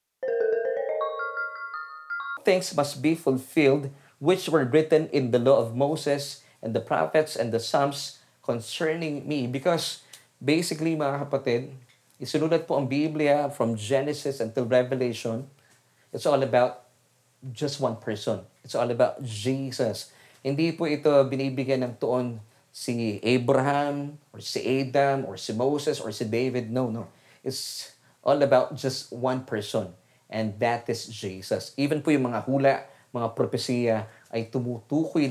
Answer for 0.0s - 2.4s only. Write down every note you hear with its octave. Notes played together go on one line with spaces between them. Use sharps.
C5
A#4
A4
A#4
C5
C#5
D#5
C#6
F6
F6
F6
D#6
F6
C#6